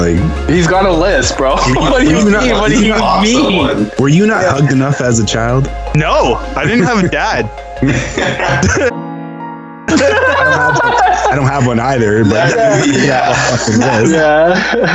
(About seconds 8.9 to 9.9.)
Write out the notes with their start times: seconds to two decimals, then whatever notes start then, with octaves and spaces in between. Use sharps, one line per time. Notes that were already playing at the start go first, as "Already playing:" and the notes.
Already playing: E3 A#3 C#4 A#5
9.40 A#5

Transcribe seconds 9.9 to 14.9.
I don't have one either, but Yeah. fucking list. Yeah,